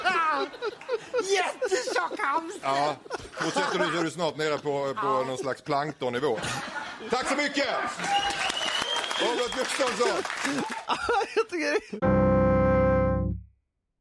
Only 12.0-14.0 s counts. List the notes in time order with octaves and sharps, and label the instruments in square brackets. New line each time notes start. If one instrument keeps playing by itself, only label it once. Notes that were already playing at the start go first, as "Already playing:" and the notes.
[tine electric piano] C2 G2 F3 [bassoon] C4